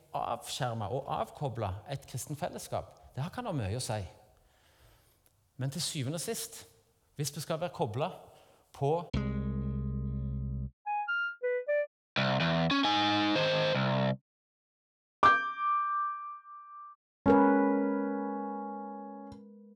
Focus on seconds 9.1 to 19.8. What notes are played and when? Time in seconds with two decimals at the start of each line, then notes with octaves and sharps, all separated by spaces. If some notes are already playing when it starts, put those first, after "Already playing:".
9.13 C2 G#3
10.86 G#5
11.08 F6
11.43 B4
11.68 D5
12.18 C2
12.40 E2
12.71 C#4
12.84 D#4 G#5
13.35 D#3 C5
13.74 C2
15.23 D6 G6
17.26 G#3 C#4 A#4 B4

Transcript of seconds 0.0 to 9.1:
avskjerma og avkoble et kristen fellesskap, det kan ha mye å si. Men til syvende og sist, hvis vi skal være kobla på